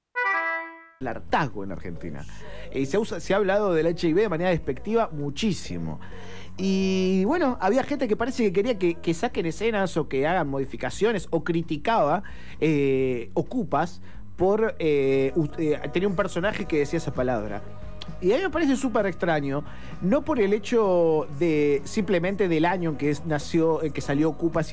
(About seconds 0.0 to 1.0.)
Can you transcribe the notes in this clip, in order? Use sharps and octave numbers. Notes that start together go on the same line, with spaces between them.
B4
G4
E4